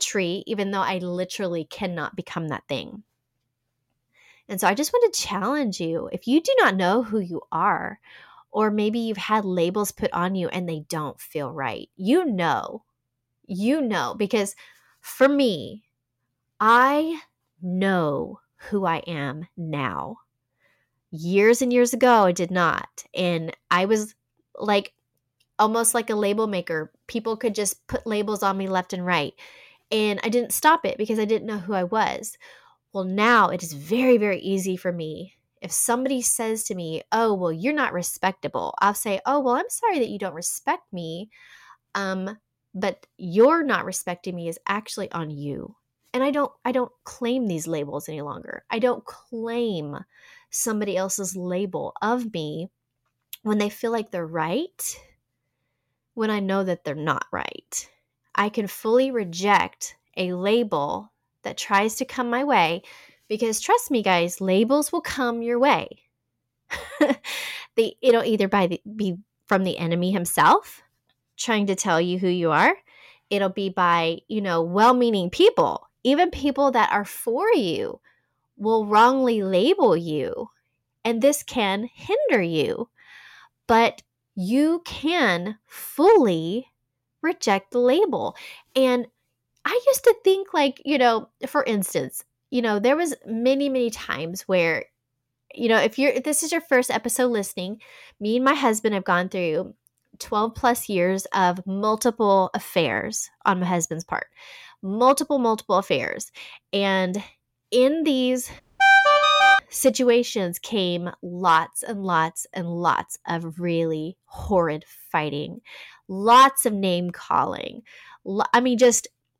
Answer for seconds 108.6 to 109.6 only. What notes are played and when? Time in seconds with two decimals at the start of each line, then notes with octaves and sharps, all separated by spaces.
108.80 G5
109.05 D5
109.23 D#6
109.40 G5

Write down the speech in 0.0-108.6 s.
tree, even though I literally cannot become that thing. And so I just want to challenge you if you do not know who you are, or maybe you've had labels put on you and they don't feel right. You know, you know, because for me, I know who I am now. Years and years ago, I did not. And I was like almost like a label maker. People could just put labels on me left and right. And I didn't stop it because I didn't know who I was. Well, now it is very, very easy for me if somebody says to me, "Oh, well, you're not respectable," I'll say, "Oh, well, I'm sorry that you don't respect me, um, but you're not respecting me is actually on you." And I don't, I don't claim these labels any longer. I don't claim somebody else's label of me when they feel like they're right, when I know that they're not right. I can fully reject a label that tries to come my way because trust me, guys, labels will come your way. they, it'll either by the, be from the enemy himself trying to tell you who you are. It'll be by, you know, well meaning people, even people that are for you will wrongly label you. And this can hinder you. But you can fully reject the label. And I used to think, like, you know, for instance, you know, there was many, many times where, you know, if you're if this is your first episode listening, me and my husband have gone through 12 plus years of multiple affairs on my husband's part. Multiple, multiple affairs. And in these